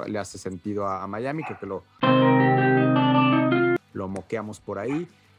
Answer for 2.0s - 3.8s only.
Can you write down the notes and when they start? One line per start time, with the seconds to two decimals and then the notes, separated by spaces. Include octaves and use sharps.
2.03 C3 D#3 G#3 C4 C5
2.22 A#4
2.40 G4
2.58 G4
2.77 D#4
2.96 D4
3.15 D4
3.33 D#4
3.52 F4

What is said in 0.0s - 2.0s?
le hace sentido a, Miami, creo que lo,